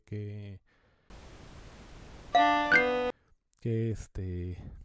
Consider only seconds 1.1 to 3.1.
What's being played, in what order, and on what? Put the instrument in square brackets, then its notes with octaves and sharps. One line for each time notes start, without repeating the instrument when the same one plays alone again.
[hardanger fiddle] D4 D5 [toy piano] F5
[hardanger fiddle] B3 [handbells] F#6 G6 C7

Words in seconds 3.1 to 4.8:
que este,